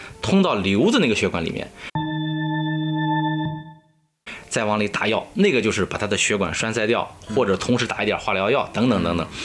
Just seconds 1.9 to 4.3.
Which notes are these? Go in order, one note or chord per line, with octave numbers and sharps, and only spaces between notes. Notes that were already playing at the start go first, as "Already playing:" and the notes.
D#3 A5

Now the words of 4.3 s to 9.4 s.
再往里打药，那个就是把它的血管栓塞掉，或者同时打一点化疗药等等等等，